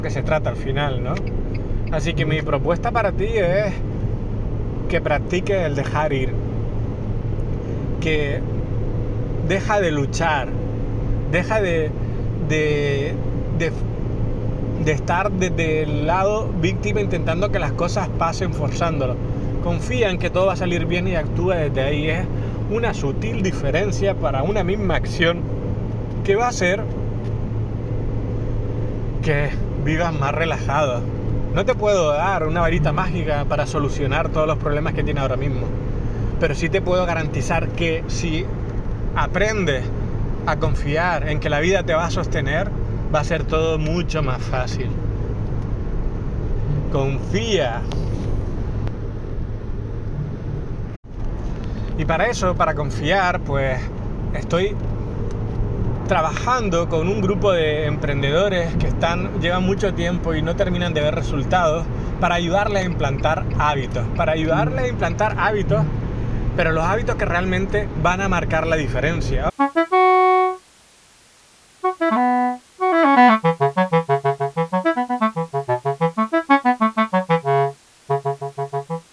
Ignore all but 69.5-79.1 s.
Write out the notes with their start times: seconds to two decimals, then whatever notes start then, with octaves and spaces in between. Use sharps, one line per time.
69.59 C#4
69.76 E4
69.92 F#4
71.84 F#4
72.01 E4
72.11 A3
72.16 B3
72.80 F#4
72.92 E4
73.04 C#4
73.16 B3
73.29 A3
73.44 E3
73.60 C#3
73.77 F#3
73.92 E3
74.09 C#3
74.25 C#3
74.40 C#3
74.57 E3
74.72 F#3
74.85 E4
74.96 B3
75.09 B3
75.21 A3
75.36 E3
75.53 C#3
75.68 B2
75.85 C#3
76.01 E3
76.17 A3
76.33 E4
76.49 C#4
76.65 B3
76.81 A3
76.97 A3
77.13 F#3
77.29 E3
77.45 C#3
78.10 C#3
78.25 C#3
78.41 C#3
78.58 C#3
78.73 C#3
78.90 E3